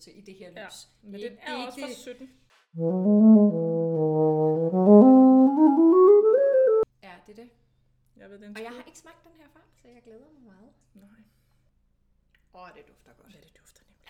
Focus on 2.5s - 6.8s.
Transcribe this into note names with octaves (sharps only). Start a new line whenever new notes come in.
E3
F#3
G#3
A3
G#3
E3
D#3
E3
F#3
G#3
C4
C#4
D#4
C#4
E4
F#4
G#4
A4
C5
C#5
C5
A4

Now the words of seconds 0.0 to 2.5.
til, i det her lys. Ja, Men Det- den det er er også fra det- 17.